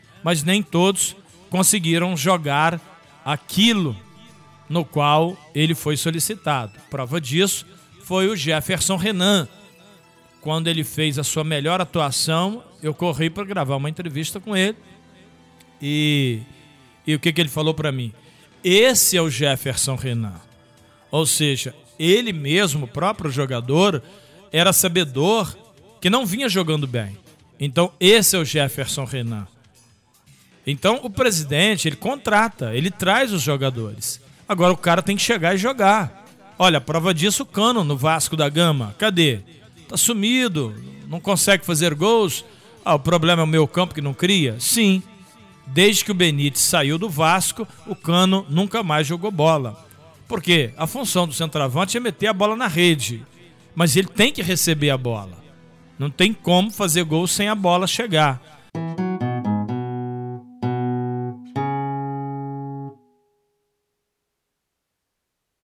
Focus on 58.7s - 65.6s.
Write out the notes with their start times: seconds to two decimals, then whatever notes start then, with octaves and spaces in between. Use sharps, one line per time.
58.75 E3
58.98 F#3
59.21 B2
59.44 G#2
59.69 B2
60.62 B2
61.56 C#3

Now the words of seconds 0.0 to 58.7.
Mas nem todos conseguiram jogar aquilo no qual ele foi solicitado. Prova disso foi o Jefferson Renan. Quando ele fez a sua melhor atuação, eu corri para gravar uma entrevista com ele. E, e o que, que ele falou para mim? Esse é o Jefferson Renan. Ou seja, ele mesmo, o próprio jogador, era sabedor que não vinha jogando bem. Então, esse é o Jefferson Renan. Então, o presidente, ele contrata, ele traz os jogadores. Agora, o cara tem que chegar e jogar. Olha, prova disso o Cano no Vasco da Gama. Cadê? Tá sumido, não consegue fazer gols. Ah, o problema é o meu campo que não cria? Sim. Desde que o Benítez saiu do Vasco, o Cano nunca mais jogou bola. Porque a função do centroavante é meter a bola na rede. Mas ele tem que receber a bola. Não tem como fazer gol sem a bola chegar.